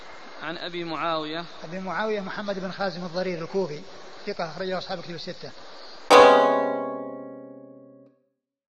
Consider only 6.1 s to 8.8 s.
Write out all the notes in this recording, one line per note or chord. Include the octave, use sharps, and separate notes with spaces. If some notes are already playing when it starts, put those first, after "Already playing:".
C3 G#3 B3 C#4